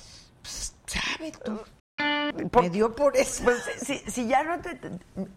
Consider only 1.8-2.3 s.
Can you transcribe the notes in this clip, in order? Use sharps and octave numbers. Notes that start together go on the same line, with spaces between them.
D4